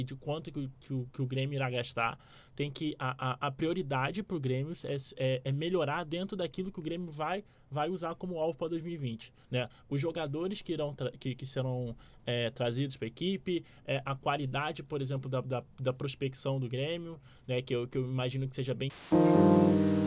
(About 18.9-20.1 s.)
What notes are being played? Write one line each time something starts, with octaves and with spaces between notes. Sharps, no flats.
D#3 F3
G2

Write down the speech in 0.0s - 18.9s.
de quanto que, que, que o Grêmio irá gastar, tem que a, a, a prioridade para o Grêmio é, é, é, melhorar dentro daquilo que o Grêmio vai, vai usar como alvo para 2020. Né? Os jogadores que, irão que, que serão é, trazidos para a equipe, é, a qualidade, por exemplo, da, da, da, prospecção do Grêmio, né? que, eu, que eu imagino que seja bem